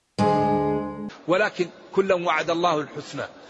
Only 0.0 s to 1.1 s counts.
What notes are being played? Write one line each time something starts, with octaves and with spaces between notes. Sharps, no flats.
D2 G#3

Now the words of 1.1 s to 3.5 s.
ولكن كلا وعد الله الحسنى.